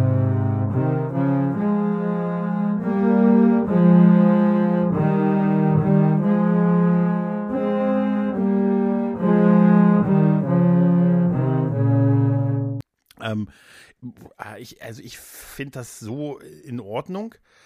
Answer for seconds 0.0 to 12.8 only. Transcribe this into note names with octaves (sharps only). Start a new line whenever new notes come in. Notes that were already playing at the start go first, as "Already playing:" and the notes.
Already playing: G#2 C3
C3 D#3
C#3 F3
F3 G#3
G3 A#3
F3 G#3
D#3 G3
D#3 G3
F3 G#3
G#3 C4
G3 A#3
F3 G#3
D#3 G3
C#3 F3
C3 D#3
A#2 C#3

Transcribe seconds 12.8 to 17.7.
Ähm, äh, ich, also ich finde das so in Ordnung,